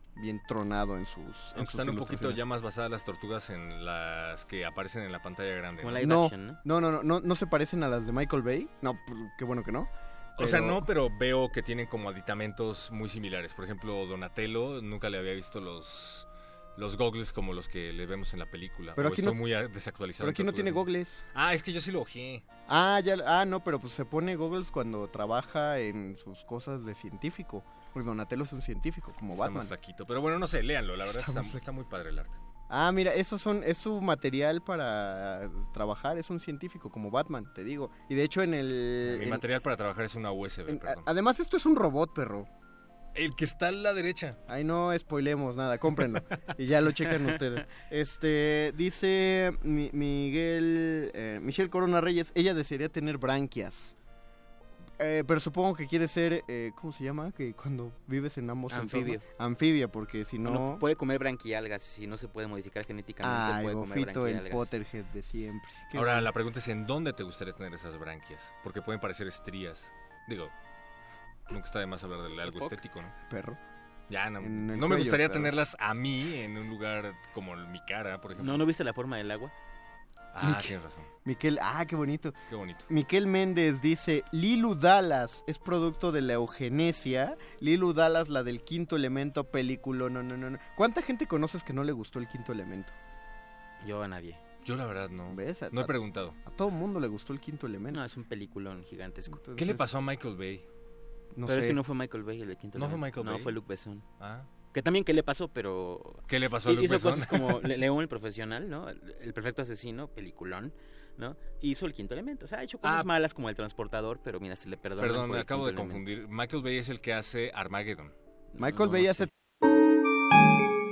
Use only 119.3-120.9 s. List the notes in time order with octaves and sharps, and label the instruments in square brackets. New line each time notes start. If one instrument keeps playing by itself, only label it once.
[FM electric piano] C#4 C#5 A#5 [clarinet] D#4 [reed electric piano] A4
[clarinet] D6
[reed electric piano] D#3 G3 A3 [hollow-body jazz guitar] G#5
[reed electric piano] G#4 [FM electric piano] C#7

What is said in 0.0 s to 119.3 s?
bien tronado en sus... en Aunque sus están un poquito ya más basadas las tortugas en las que aparecen en la pantalla grande. Como ¿no? live no, action, ¿no? no, no, no, no, no se parecen a las de Michael Bay. No, pues, qué bueno que no. O sea, no, pero veo que tienen como aditamentos muy similares. Por ejemplo, Donatello, nunca le había visto los los goggles como los que le vemos en la película. Pero o aquí estoy no- muy desactualizado. Pero aquí no tiene gogles. Ah, es que yo sí lo ojeé. Ah, ya, ah, no, pero pues se pone goggles cuando trabaja en sus cosas de científico. Porque Donatello es un científico, como Está Batman. más flaquito. Pero bueno, no sé, léanlo. La verdad Está está, está muy padre el arte. Ah, mira, esos son, es su material para trabajar, es un científico, como Batman, te digo. Y de hecho en el... Mi en- material para trabajar es una USB, en- perdón. además esto es un robot, perro. El que está a la derecha. Ay, no spoilemos nada, cómprenlo. y ya lo checan ustedes. Este, dice Mi- Miguel, eh, Michelle Corona Reyes, ella desearía tener branquias. Eh, pero supongo que quiere ser, eh, ¿cómo se llama? Que cuando vives en ambos Anfibio. entornos. Anfibia, porque si no... Uno puede comer branquialgas si no se puede modificar genéticamente. Ay, puede comer Bofito, el. Potterhead de siempre. Qué Ahora, bueno. la pregunta es, ¿en dónde te gustaría tener esas branquias? Porque pueden parecer estrías. Digo, nunca está de más hablar de algo estético, ¿no? Perro. Ya, no, no me gustaría pero- tenerlas a mí en un lugar como mi cara, por ejemplo. ¿No, ¿No viste la forma del agua? Ah, Miquel- tienes razón. Miquel, ah, qué bonito. Qué bonito. Miquel Méndez dice, Lilu Dallas es producto de la eugenesia. Lilu Dallas, la del quinto elemento, película, no, no, no, no. ¿Cuánta gente conoces que no le gustó el quinto elemento? Yo a nadie. Yo la verdad no. ¿Ves? A, No he a- preguntado. a todo el mundo le gustó el quinto elemento. No, es un peliculón gigantesco. ¿Qué le pasó a Michael Bay? No pero es que no fue Michael Bay el de quinto ¿No fue elemento. Michael No, Bay? fue Luc Besson. Ah. Que también, ¿qué le pasó? Pero... ¿Qué le pasó a Hizo Besson? cosas como Le- León el Profesional, ¿no? El, Perfecto Asesino, peliculón, ¿no? Hizo el quinto elemento. O sea, ha hecho cosas Ah. malas como el transportador, pero mira, se le perdona Perdón, me acabo de elemento. confundir. Michael Bay es el que hace Armageddon. Michael No, Bay no hace sé.